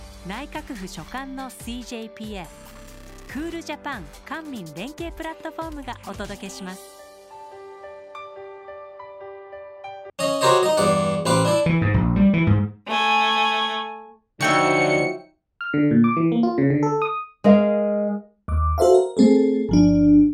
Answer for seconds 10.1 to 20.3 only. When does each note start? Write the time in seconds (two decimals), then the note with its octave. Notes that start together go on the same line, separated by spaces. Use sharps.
10.19 C#4 D#5
10.41 F#4 G4 A#4 C5 C#5 D#5
10.63 D#4 D#5
10.77 E2 G2 D5 F#5
11.26 A1 C4 B4 F5 D6
11.45 D4 E4 D5
11.66 E3
11.81 G#2
11.94 A#1
12.16 G3
12.33 E3
12.47 G#2
12.87 A3 G#5
14.41 D2 F3 F#3 D#4 E5 G5 C#6 C#7
15.61 F6
15.74 D3
15.91 A#2
16.04 D6
16.17 E3
16.32 A#3
16.43 F4
16.58 C#3
16.70 D3
16.83 A4
17.02 D#6
17.44 G#3 A#4 D#5 F5
18.48 D#2 D6
18.78 F#4 A4 C5 E5 F5
18.94 A#4
19.17 A3 C4 G#4 A4
19.69 G1 F3 D4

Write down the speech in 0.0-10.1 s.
内閣府所管の CJPF クールジャパン官民連携プラットフォームがお届けします。